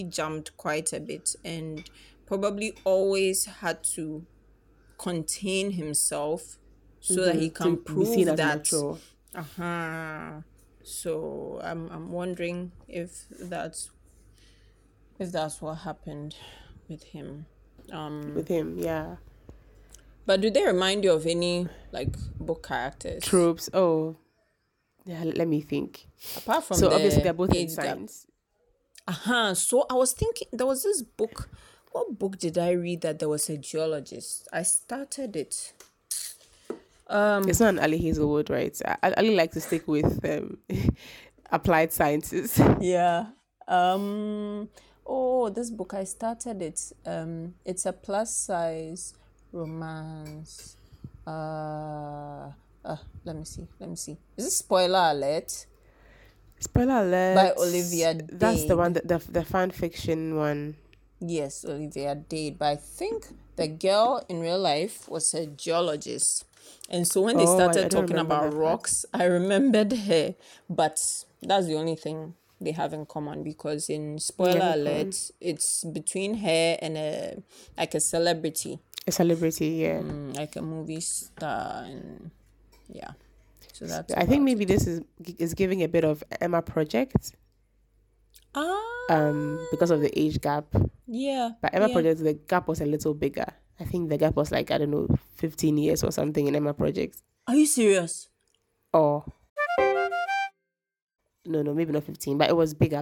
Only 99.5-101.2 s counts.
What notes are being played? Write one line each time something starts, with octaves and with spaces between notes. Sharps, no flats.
D5
F5
G4 C5 G5
F5
F5
G5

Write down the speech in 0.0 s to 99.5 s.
jumped quite a bit and probably always had to contain himself so that he can Mm-hmm. to prove that uh-huh. So I'm I'm wondering if that's if that's what happened with him. Um with him yeah but do they remind you of any like book characters? tropes oh yeah let me think Apart from so the obviously they're both in gap. science Uh-huh. So I was thinking there was this book. What book did I read that there was a geologist? I started it. Um, it's not an Ali Hazelwood right I, I really like to stick with um, applied sciences Yeah. Um oh this book I started it. Um it's a plus size romance. Uh uh let me see. Let me see. Is this spoiler alert? spoiler alert By Olivia that's the one that the, the fan fiction one Yes, Olivia did. But I think the girl in real life was a geologist. And so when they Oh, I- I started talking about that part. rocks, I remembered her. But that's the only thing they have in common because in spoiler Yeah, alert, it's between her and a like a celebrity, a celebrity yeah mm, like a movie star, and yeah. So that's I think maybe this is is giving a bit of Emma Project ah um because of the age gap. yeah. But Emma yeah. Project the gap was a little bigger. I think the gap was like I don't know, fifteen years or something in Emma Project. Are you serious? oh